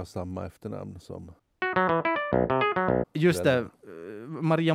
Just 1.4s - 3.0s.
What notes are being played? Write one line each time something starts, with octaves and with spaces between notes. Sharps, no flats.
F#4
F#3
E3
E4
D5
B1
C3
G#4
F#3
B1